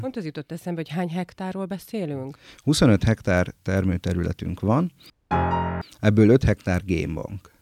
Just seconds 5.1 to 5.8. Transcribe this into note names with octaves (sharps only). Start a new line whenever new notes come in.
F1 F2 C3 G#5
A#5